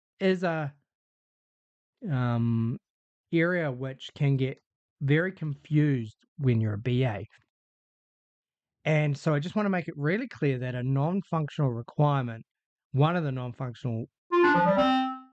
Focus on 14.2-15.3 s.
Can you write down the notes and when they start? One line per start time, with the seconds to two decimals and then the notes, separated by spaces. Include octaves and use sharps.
14.32 F4
14.44 D4
14.55 F3
14.66 G3
14.77 C4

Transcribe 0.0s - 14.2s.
is a um, area which can get very confused when you're a BA. And so I just want to make it really clear that a non functional requirement, one of the non functional